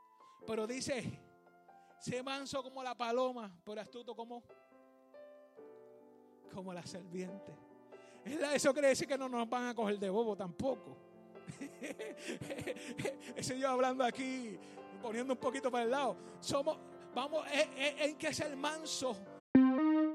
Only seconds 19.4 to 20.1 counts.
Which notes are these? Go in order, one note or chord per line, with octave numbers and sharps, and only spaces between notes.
C4
D#4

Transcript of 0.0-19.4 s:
Pero dice, sé manso como la paloma, pero astuto como como la serpiente. Eso quiere decir que no nos van a coger de bobo tampoco. Ese yo hablando aquí, poniendo un poquito para el lado. Somos, vamos, hay que ser manso